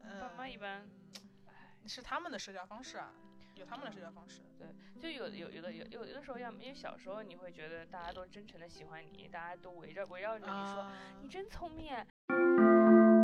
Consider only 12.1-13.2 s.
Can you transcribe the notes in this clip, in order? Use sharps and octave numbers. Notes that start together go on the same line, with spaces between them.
C4 F4
A3
A3